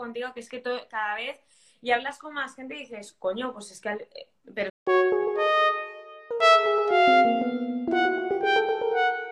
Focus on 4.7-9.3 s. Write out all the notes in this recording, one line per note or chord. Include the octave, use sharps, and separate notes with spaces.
F#4 C#5
G#4
G#4
A4 D#5
A#4
A4 E5
G#4
G#4
G#4
F#4 F5
C4
A#3
B3
E4
F4 F#5
F#4
F#4
G4
G#4 G5
A4
A4
A#4
F#5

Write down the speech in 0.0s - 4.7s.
contigo que es que cada vez y hablas con más gente y dices, coño, pues es que, pero